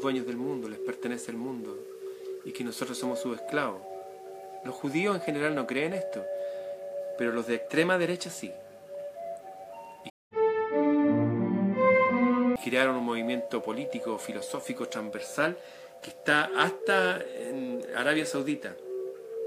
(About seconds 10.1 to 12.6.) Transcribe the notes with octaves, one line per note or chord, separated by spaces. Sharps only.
A4
D4
A#2
G3
C5
B3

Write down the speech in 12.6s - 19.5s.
crearon un movimiento político, filosófico, transversal que está hasta en Arabia Saudita